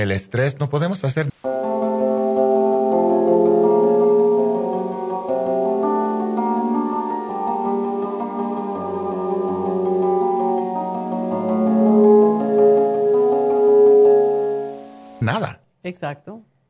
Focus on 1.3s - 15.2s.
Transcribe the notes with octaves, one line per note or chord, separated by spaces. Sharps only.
C3
A3
A3
C3
C3
C3
A3
A3
F3
C#3
F3
C#3
A#3
C#3
A#3
A#3
C3
F#3
F#3
F#3
F#3
C3
C3
A3
D4
F#4
F#4
A#3
A#3
D4
D4
A#4
G3
A#3
G3
G3
G3
A#3
G3
G3
F#2
G3
F#2
G3
F#2
F#2
G3
G3
A#3
F#3
F#3
D#4
A#3
F#3
A2
A2
C#3
G#3
G#3
E3
C#3
C#3
C#3
C#3
B3
C#3
C#3
C#3
C#3
C#3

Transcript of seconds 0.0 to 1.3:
el estrés no podemos hacer